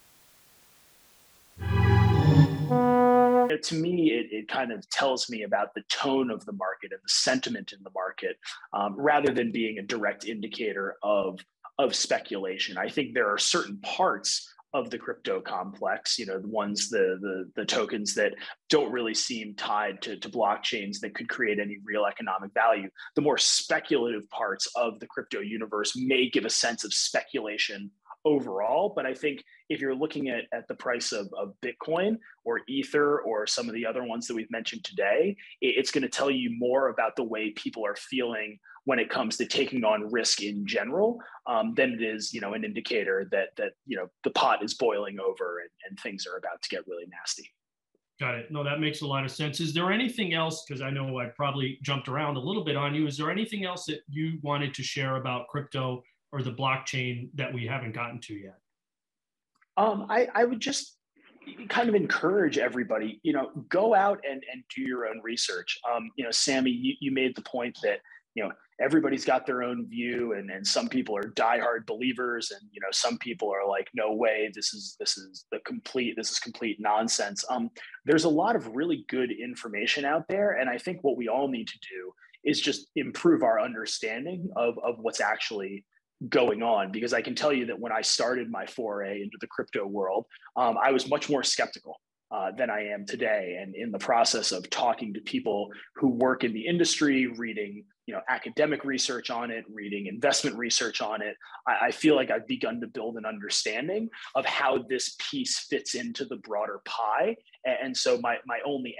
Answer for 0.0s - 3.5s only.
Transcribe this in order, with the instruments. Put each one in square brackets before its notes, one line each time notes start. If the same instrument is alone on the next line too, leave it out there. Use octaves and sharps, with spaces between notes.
[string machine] F2 A2 G4 G#5 B5
G2 D3 D#3 C#4 A#4 A6
[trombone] B3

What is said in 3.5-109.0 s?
know to me it, it kind of tells me about the tone of the market and the sentiment in the market um, rather than being a direct indicator of of speculation. I think there are certain parts of the crypto complex you know the ones the, the the tokens that don't really seem tied to, to blockchains that could create any real economic value. The more speculative parts of the crypto universe may give a sense of speculation overall. But I think if you're looking at, at the price of, of Bitcoin or Ether or some of the other ones that we've mentioned today, it, it's going to tell you more about the way people are feeling when it comes to taking on risk in general um, than it is, you know, an indicator that that you know the pot is boiling over and, and things are about to get really nasty. Got it. No, that makes a lot of sense. Is there anything else? Because I know I probably jumped around a little bit on you. Is there anything else that you wanted to share about crypto or the blockchain that we haven't gotten to yet? Um, I, I would just kind of encourage everybody, you know, go out and, and do your own research. Um, you know, Sammy, you, you made the point that, you know, everybody's got their own view and, and some people are diehard believers and you know some people are like no way this is this is the complete this is complete nonsense um, there's a lot of really good information out there and i think what we all need to do is just improve our understanding of, of what's actually going on because i can tell you that when i started my foray into the crypto world um, i was much more skeptical uh, than I am today. And in the process of talking to people who work in the industry, reading you know academic research on it, reading investment research on it, I, I feel like I've begun to build an understanding of how this piece fits into the broader pie. And so my my only